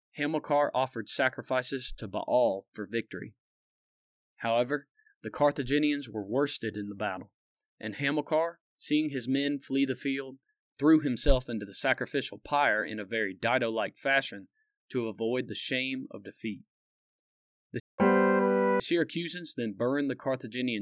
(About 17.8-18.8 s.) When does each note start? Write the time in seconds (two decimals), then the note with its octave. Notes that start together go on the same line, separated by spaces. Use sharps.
18.00 G3 B3 C5
18.42 B4